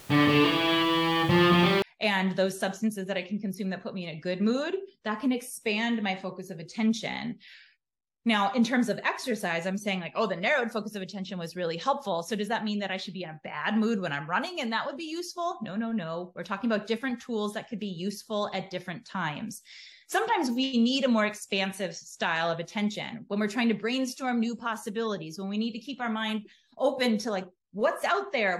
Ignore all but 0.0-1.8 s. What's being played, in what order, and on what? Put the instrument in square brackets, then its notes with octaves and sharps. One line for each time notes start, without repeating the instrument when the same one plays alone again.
[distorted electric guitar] D3
D3
E3
F3
F3
G3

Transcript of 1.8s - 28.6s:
and those substances that I can consume that put me in a good mood, that can expand my focus of attention. Now, in terms of exercise, I'm saying like, oh, the narrowed focus of attention was really helpful. So does that mean that I should be in a bad mood when I'm running and that would be useful? No, no, no. We're talking about different tools that could be useful at different times. Sometimes we need a more expansive style of attention when we're trying to brainstorm new possibilities, when we need to keep our mind open to like, what's out there?